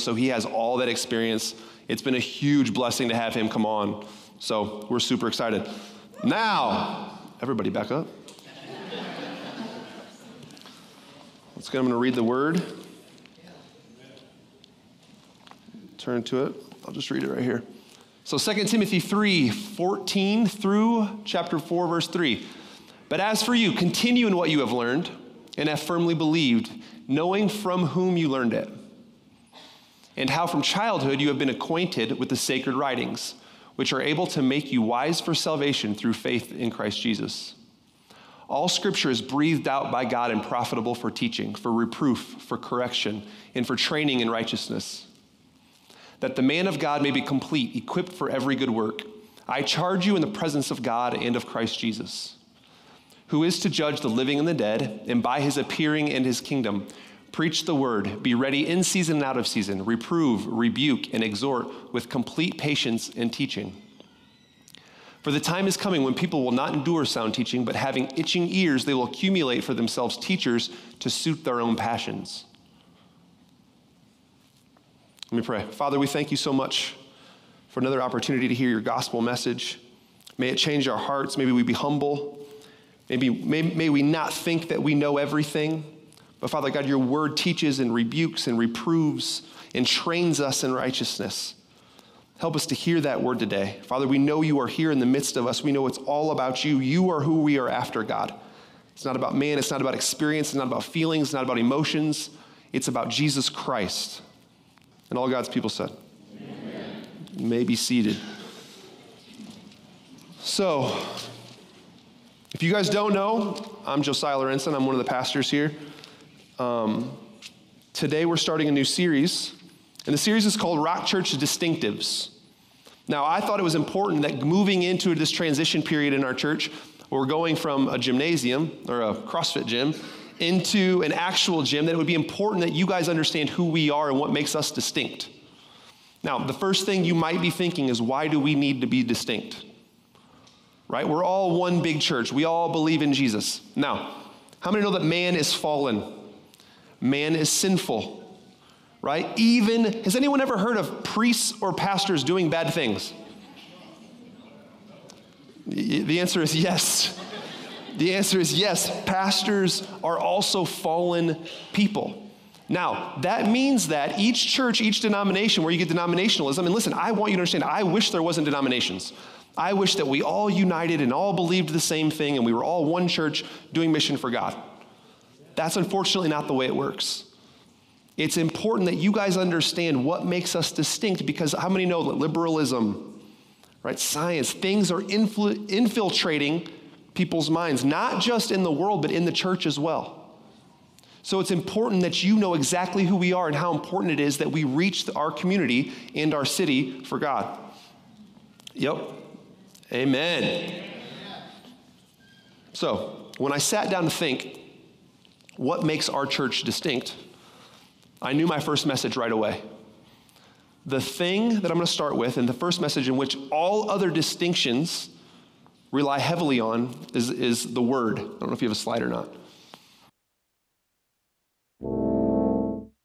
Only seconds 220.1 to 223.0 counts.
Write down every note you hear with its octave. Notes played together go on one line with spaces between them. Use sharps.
C2 G#2 A3